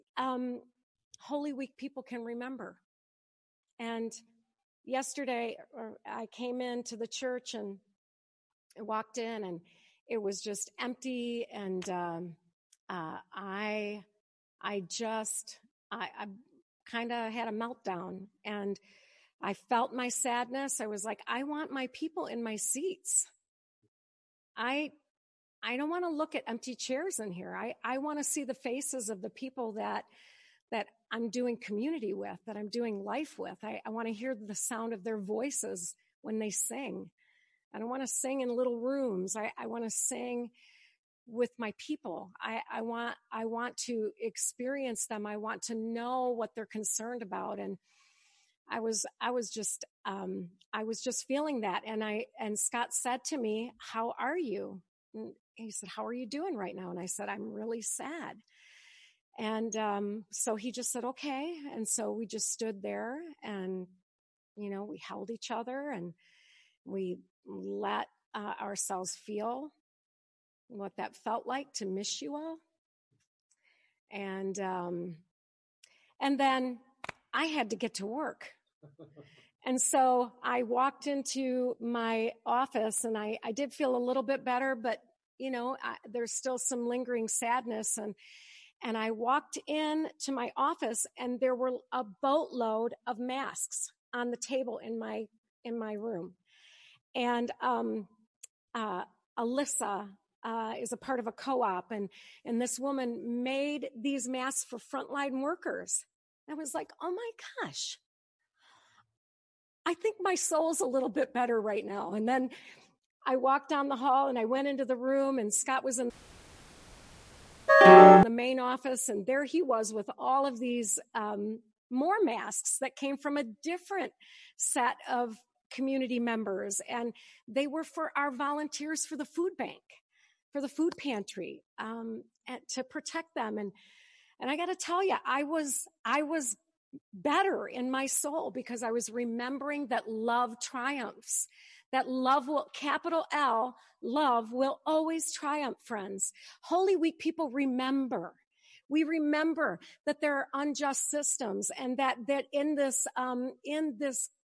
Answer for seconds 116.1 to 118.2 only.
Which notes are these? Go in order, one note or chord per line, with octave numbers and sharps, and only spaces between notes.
C#5 D#5
F#3 G4
D4 A4